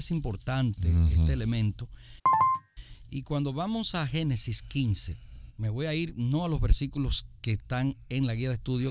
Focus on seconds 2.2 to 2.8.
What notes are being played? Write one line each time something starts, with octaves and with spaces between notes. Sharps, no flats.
C6
A5
C6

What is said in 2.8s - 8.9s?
Y cuando vamos a Génesis 15, me voy a ir no a los versículos que están en la guía de estudio,